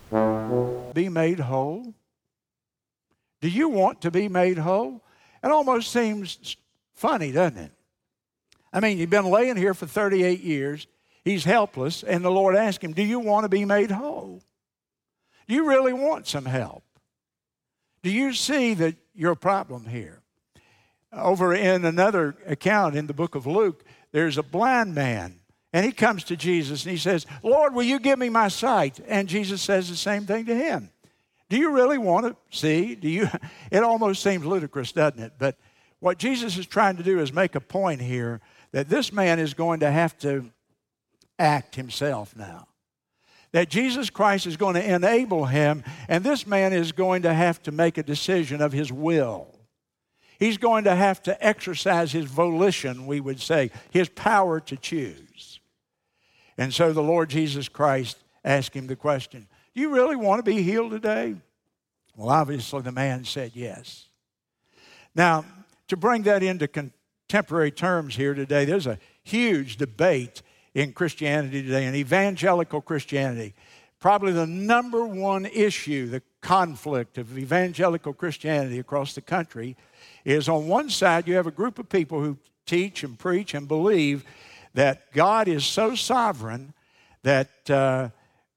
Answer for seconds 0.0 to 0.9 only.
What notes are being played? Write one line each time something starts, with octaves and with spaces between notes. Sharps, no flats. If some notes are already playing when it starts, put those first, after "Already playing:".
A2
B2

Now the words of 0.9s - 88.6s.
be made whole? Do you want to be made whole? It almost seems funny, doesn't it? I mean, you've been laying here for 38 years. He's helpless, and the Lord asked him, Do you want to be made whole? Do you really want some help? Do you see that your problem here? Over in another account in the book of Luke, there's a blind man, and he comes to Jesus and he says, Lord, will you give me my sight? And Jesus says the same thing to him. Do you really want to see? Do you? It almost seems ludicrous, doesn't it? But what Jesus is trying to do is make a point here that this man is going to have to act himself now. That Jesus Christ is going to enable him, and this man is going to have to make a decision of his will. He's going to have to exercise his volition, we would say, his power to choose. And so the Lord Jesus Christ asked him the question Do you really want to be healed today? Well, obviously, the man said yes. Now, to bring that into contemporary terms here today, there's a huge debate in Christianity today, in evangelical Christianity. Probably the number one issue, the conflict of evangelical Christianity across the country is on one side, you have a group of people who teach and preach and believe that God is so sovereign that uh,